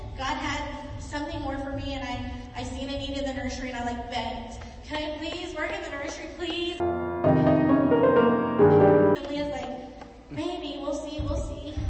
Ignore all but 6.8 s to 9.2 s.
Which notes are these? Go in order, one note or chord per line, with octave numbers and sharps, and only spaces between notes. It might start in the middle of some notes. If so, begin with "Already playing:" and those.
Already playing: F2 F4 F5
F2 C3 D#3 D#4 D#5
D#4 D#5
C#4 C#5
A#4
C5
A#3 A#4
G2 D#3 G#3 G#4
G3 G4